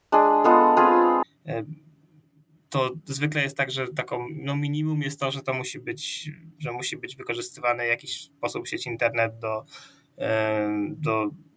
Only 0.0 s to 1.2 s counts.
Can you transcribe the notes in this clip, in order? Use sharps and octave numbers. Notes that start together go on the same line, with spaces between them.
G#3 D4 G#4
G#3 B3 F4 A4
C4 F4 G#4 B4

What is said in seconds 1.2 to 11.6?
e, to zwykle jest tak, że taką no minimum jest to, że to musi być, że musi być wykorzystywany w jakiś sposób sieć internet do, do